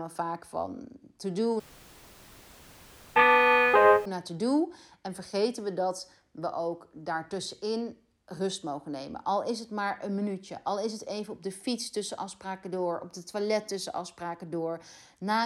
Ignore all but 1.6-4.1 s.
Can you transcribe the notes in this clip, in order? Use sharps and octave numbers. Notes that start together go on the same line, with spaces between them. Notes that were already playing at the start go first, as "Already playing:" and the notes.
B3 A5 D6
G#4 C5 D#5